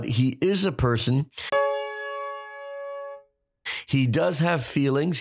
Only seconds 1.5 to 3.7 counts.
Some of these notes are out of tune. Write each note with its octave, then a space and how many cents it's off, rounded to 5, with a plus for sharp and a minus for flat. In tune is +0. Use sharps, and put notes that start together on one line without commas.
G#4 +35 C#5 +20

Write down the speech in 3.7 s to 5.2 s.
He does have feelings.